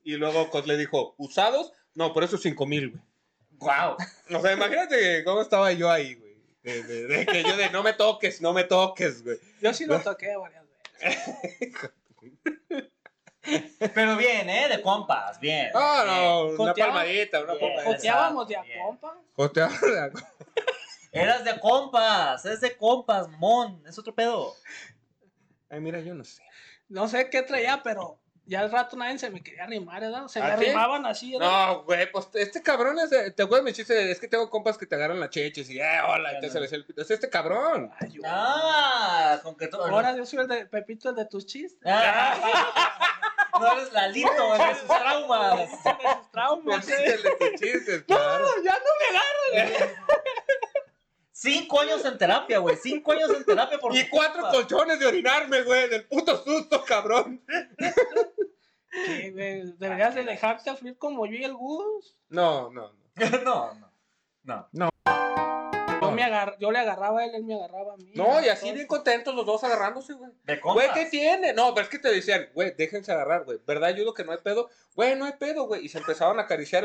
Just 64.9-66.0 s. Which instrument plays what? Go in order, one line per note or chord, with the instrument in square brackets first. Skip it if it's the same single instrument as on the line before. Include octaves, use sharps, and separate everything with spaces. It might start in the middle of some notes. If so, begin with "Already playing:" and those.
[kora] B3 D4 [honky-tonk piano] G5 C6 G6
[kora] D#4
G#4
E4 A4 B4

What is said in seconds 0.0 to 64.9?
Y luego cos le dijo, ¿usados? No, por eso cinco mil, güey. ¡Wow! O sea, imagínate cómo estaba yo ahí, güey. De, de- de que yo de no me toques, no me toques, güey. Yo sí lo toqué varias veces. Pero bien, ¿eh? De compas, bien. No, no, una Joteaba- palmadita, una palmadita. Joteábamos de a Bien. compa. Joteaba de a- Eras de compas, es de compas, mon, es otro pedo. Ay, mira, yo no sé. No sé qué traía, pero ya al rato nadie se me quería arrimar, ¿verdad? Se me ¿Ah, arrimaban así, ¿verdad? No, güey, pues este cabrón es de, te acuerdas mi chiste, es que tengo compas que te agarran la cheches y, eh, hola, y te se les el pito. Es este cabrón. Ay, yo- Ah, con que tú. Ahora yo soy el de Pepito, el de tus chistes. Ah, no eres Lalito, el de sus traumas. De sus traumas, El ¿eh? de tus chistes, claro. No, ya no me agarran. Cinco años en terapia, güey. Cinco años en terapia por Y cuatro culpa. colchones de orinarme, güey, del puto susto, cabrón. Güey, Deberías de dejarte fluir como yo y el Gus. No, no, no. no, no. No. No,